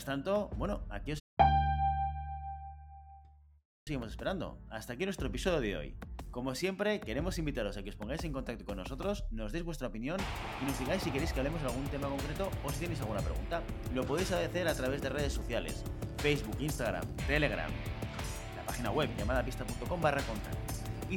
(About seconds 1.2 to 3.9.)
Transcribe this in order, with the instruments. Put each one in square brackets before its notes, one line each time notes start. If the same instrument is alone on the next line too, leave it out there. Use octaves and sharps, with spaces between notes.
[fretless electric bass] D2 [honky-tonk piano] G5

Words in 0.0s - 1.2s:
tanto, bueno, aquí os